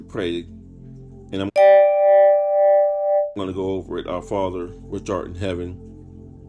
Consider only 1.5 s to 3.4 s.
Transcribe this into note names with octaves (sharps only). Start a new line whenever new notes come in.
D5 G5